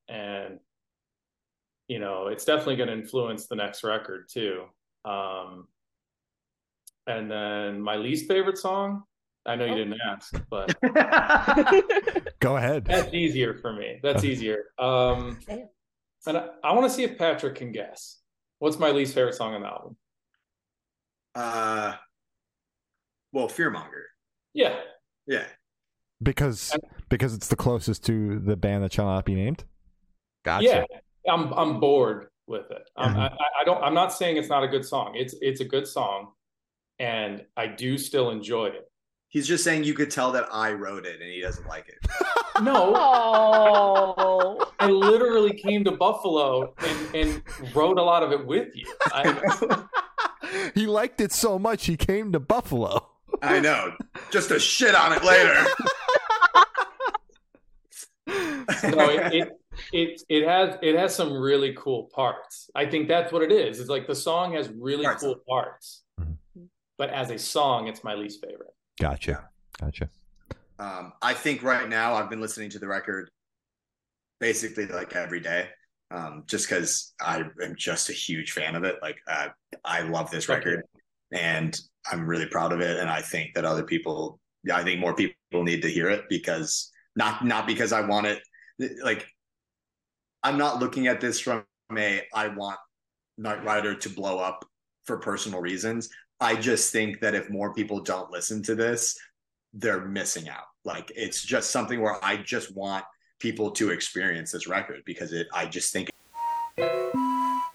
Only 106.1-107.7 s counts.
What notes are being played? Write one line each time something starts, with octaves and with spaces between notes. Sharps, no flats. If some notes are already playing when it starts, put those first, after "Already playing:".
A#5
F4 B4 C5 E5
F#4
C4 B5